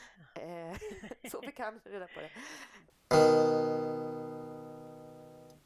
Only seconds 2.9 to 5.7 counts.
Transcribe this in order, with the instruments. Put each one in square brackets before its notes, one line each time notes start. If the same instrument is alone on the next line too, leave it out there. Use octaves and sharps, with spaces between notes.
[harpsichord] B2 D#3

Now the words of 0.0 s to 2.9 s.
Eh, så vi kan reda på det.